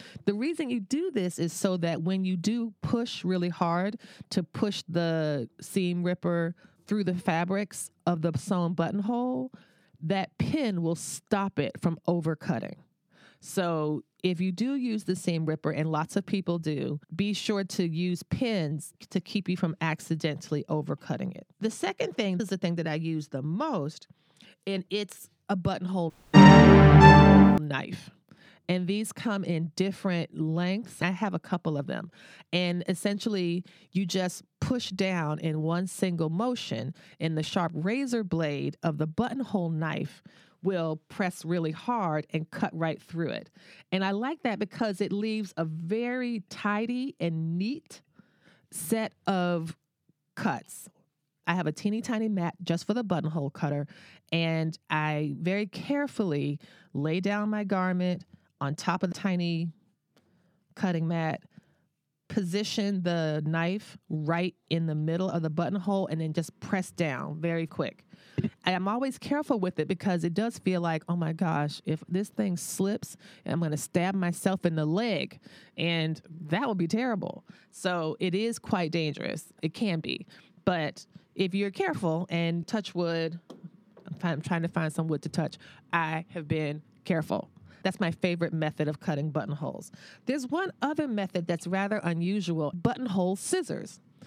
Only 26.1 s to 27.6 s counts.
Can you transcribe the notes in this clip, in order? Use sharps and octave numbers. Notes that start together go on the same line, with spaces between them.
D#2 D3 G3 A#5
A5